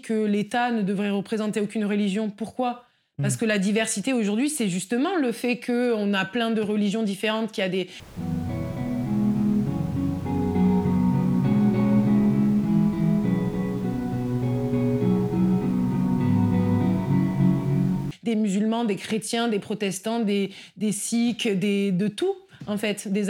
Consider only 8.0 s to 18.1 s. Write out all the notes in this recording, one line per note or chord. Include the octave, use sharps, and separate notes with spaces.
F#2 E3 B3
C#2 B2 B3 E4 C#5
C#2 B2 B3 E4 C#5
C#2 B2 G#3 E4
C#2 B2 G#3 E4
F#2 C#3 E3 C#4
F#2 C#3 E3 C#4
F#2 F#3 B3 G#4
F#2 F#3 B3 G#4
C#3 F#3 B3
C#3 F#3 B3
B2 G#3 C#4 F#4 C#5
B2 G#3 C#4 F#4 C#5
C#2 C#3 G#3 E4
C#2 C#3 G#3 E4
E3 G#3 E4
E3 G#3 E4
B2 F#3 C#4 G#4 B4
B2 F#3 C#4 G#4 B4
B2 B3 F#4 B4
B2 B3 F#4 B4
B2 B3 G#4 C#5
B2 B3 G#4 C#5
B2 F#3 E4 G#4
B2 F#3 E4 G#4
C#3 F#3 B3
C#3 F#3 B3
G#2 F#3 B3 F#4 B4
G#2 F#3 B3 F#4 B4
C#3 F#3 E4
C#3 F#3 E4
C#2 C#3 F#3 E4
C#2 C#3 F#3 E4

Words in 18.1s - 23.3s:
des, musulmans, des chrétiens, des protestants, des, des sikhs, des, de tout en fait, des